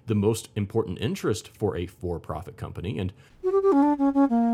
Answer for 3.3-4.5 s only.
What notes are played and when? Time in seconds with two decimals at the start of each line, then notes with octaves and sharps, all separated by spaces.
3.44 F#4
3.52 G4
3.62 G4
3.72 C#4
3.82 D4
3.98 C#4
4.14 C#4
4.30 A#3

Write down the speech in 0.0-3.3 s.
the most important interest for a for profit company and